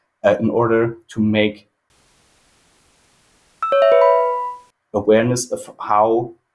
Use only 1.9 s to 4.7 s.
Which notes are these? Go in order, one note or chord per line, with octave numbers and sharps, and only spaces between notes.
E6
C#5
E5
B4
B5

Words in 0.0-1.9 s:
uh, in order to make